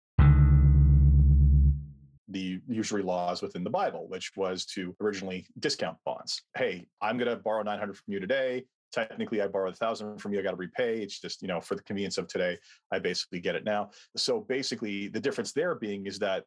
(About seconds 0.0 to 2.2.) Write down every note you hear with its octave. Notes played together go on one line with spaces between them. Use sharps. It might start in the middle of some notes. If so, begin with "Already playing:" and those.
C#2 D3 D#3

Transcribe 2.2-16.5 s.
the usury laws within the bible which was to originally discount bonds hey i'm going to borrow 900 from you today technically I borrowed a thousand from you, I got to repay. It's just, you know, for the convenience of today, I basically get it now. So basically the difference there being is that